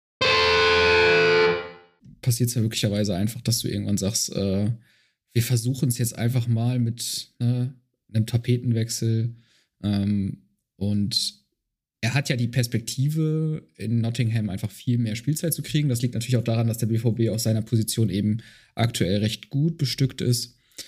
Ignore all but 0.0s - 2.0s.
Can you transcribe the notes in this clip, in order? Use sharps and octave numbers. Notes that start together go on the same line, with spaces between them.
A4 C5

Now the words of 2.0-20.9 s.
passiert es ja möglicherweise einfach, dass du irgendwann sagst, äh, wir versuchen es jetzt einfach mal mit ne, einem Tapetenwechsel. Ähm, und er hat ja die Perspektive, in Nottingham einfach viel mehr Spielzeit zu kriegen. Das liegt natürlich auch daran, dass der BVB auf seiner Position eben aktuell recht gut bestückt ist.